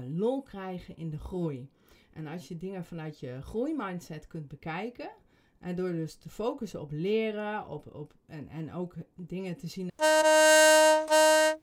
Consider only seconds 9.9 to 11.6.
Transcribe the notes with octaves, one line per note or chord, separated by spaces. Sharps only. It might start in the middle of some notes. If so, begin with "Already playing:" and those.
D#4
D#4
D#4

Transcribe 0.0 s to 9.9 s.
lol krijgen in de groei. En als je dingen vanuit je groeimindset kunt bekijken, en door dus te focussen op leren op, op, en, en ook dingen te zien